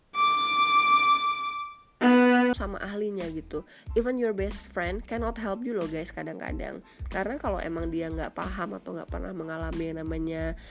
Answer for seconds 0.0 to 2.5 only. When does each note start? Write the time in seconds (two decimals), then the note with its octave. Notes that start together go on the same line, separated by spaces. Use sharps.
0.16 D6
2.01 B3